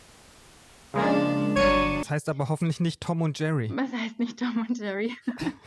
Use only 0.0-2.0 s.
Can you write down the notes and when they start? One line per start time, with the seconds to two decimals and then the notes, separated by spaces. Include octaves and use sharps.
0.94 C#3 F3 G#3 A#3 D4
1.56 G1 F#3 D4 C#5 C#7 D#7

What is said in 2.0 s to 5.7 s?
Das heißt aber hoffentlich nicht Tom und Jerry. Was heißt nicht Tom und Jerry?